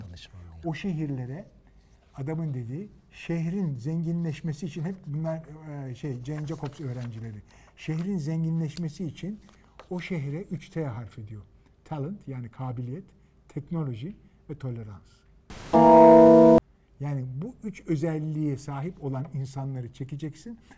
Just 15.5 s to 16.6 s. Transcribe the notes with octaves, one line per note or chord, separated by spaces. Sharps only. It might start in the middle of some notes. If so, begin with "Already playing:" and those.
E3 A#3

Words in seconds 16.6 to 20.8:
Yani bu üç özelliğe sahip olan insanları çekeceksin.